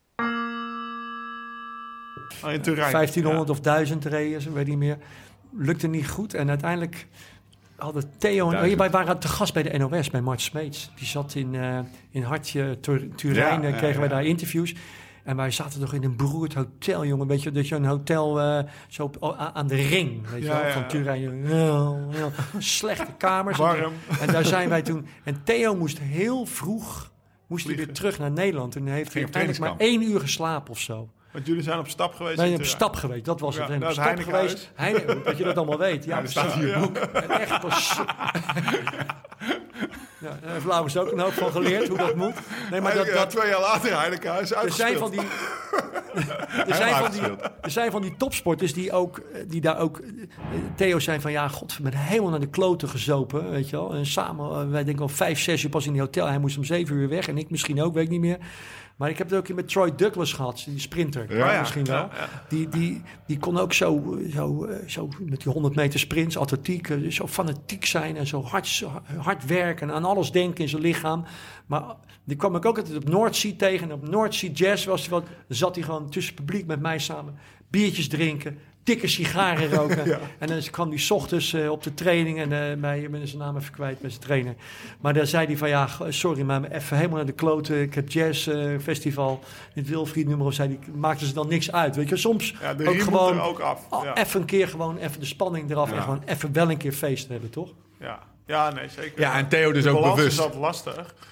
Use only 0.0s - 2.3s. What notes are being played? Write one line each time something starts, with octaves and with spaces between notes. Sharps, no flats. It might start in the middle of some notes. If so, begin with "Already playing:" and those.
A#3 D6 E6 G#6